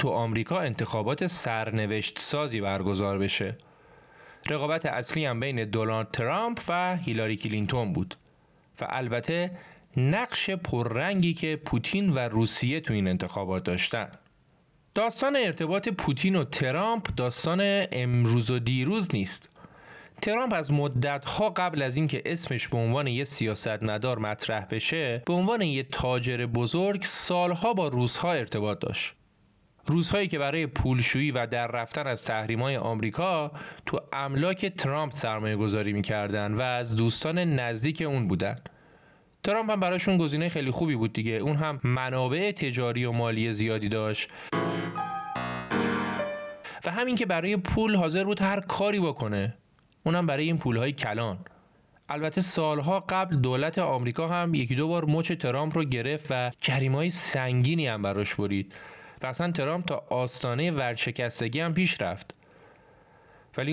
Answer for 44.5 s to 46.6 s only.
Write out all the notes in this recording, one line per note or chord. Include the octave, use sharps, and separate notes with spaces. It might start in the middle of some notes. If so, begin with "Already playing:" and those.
A2 C#3 E3 F3
G5 G#5 D#6
B1
D2 G#2 G3 A#3
D5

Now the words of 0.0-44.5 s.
تو آمریکا انتخابات سرنوشت سازی برگزار بشه. رقابت اصلی هم بین دونالد ترامپ و هیلاری کلینتون بود و البته نقش پررنگی که پوتین و روسیه تو این انتخابات داشتن. داستان ارتباط پوتین و ترامپ داستان امروز و دیروز نیست. ترامپ از مدت قبل از اینکه اسمش به عنوان یه سیاستمدار مطرح بشه به عنوان یه تاجر بزرگ سالها با روزها ارتباط داشت. روزهایی که برای پولشویی و در رفتن از تحریم های آمریکا تو املاک ترامپ سرمایه گذاری می‌کردن و از دوستان نزدیک اون بودن. ترامپ هم براشون گزینه خیلی خوبی بود دیگه. اون هم منابع تجاری و مالی زیادی داشت